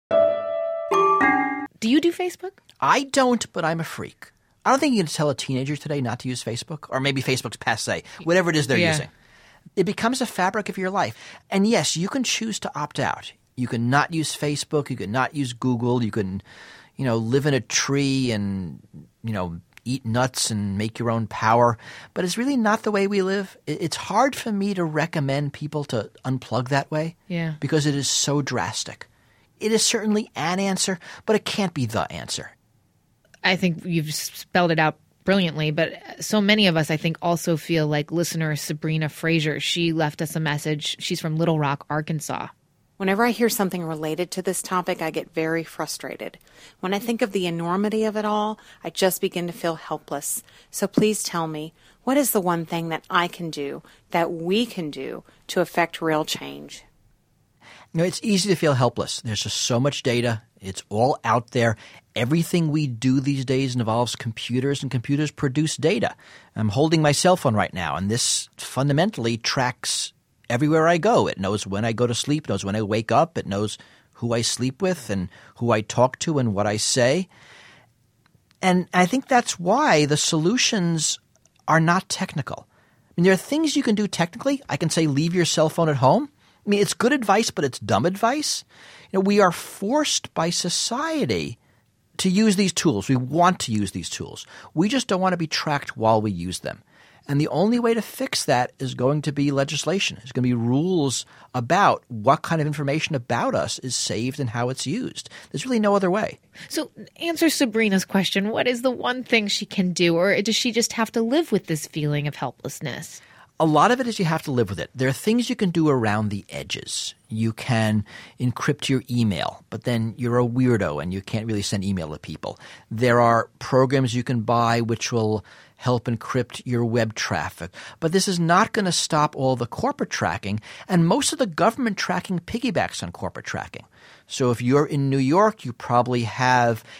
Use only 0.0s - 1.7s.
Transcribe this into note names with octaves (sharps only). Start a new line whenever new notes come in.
D5 E5
G4 A5 D6
C#4 D4 A#6 C7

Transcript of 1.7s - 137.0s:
Do you do Facebook? I don't, but I'm a freak. I don't think you can tell a teenager today not to use Facebook, or maybe Facebook's passe, whatever it is they're Yeah. using. It becomes a fabric of your life. And yes, you can choose to opt out. You can not use Facebook, you can not use Google, you can, you know, live in a tree and, you know, eat nuts and make your own power. But it's really not the way we live. It's hard for me to recommend people to unplug that way Yeah. because it is so drastic. It is certainly an answer, but it can't be the answer. I think you've spelled it out brilliantly, but so many of us, I think, also feel like listener Sabrina Fraser. She left us a message. She's from Little Rock, Arkansas. Whenever I hear something related to this topic, I get very frustrated. When I think of the enormity of it all, I just begin to feel helpless. So please tell me, what is the one thing that I can do, that we can do, to affect real change? You know, it's easy to feel helpless. There's just so much data. It's all out there. Everything we do these days involves computers, and computers produce data. I'm holding my cell phone right now, and this fundamentally tracks everywhere I go. It knows when I go to sleep, knows when I wake up, it knows who I sleep with and who I talk to and what I say. And I think that's why the solutions are not technical. I mean, there are things you can do technically. I can say leave your cell phone at home. I mean, it's good advice, but it's dumb advice. You know, we are forced by society to use these tools. We want to use these tools. We just don't want to be tracked while we use them. And the only way to fix that is going to be legislation. It's going to be rules about what kind of information about us is saved and how it's used. There's really no other way. So, answer Sabrina's question what is the one thing she can do, or does she just have to live with this feeling of helplessness? a lot of it is you have to live with it. There are things you can do around the edges. You can encrypt your email, but then you're a weirdo and you can't really send email to people. There are programs you can buy which will help encrypt your web traffic. But this is not going to stop all the corporate tracking, and most of the government tracking piggybacks on corporate tracking. So if you're in New York, you probably have